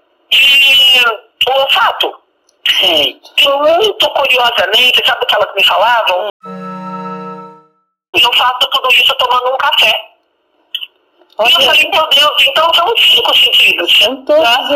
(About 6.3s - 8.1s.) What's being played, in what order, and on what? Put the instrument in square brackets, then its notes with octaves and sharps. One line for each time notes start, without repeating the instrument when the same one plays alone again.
[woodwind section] D#3 F#3 E6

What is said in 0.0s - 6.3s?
e o olfato. E muito curiosamente, sabe o que elas me falavam?